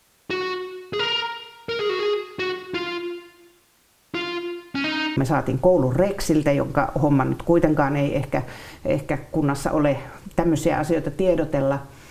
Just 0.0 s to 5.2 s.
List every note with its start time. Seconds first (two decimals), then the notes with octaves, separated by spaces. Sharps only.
0.30 F#4
0.93 G#4
0.99 A#4
1.69 A#4
1.79 G#4
1.89 F#4
1.99 G#4
2.39 F#4
2.74 F4
4.15 F4
4.75 C#4
4.84 D#4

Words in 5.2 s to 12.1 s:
me saatiin koulun reksiltä, jonka homma nyt kuitenkaan ei ehkä, ehkä kunnassa ole tämmöisiä asioita tiedotella.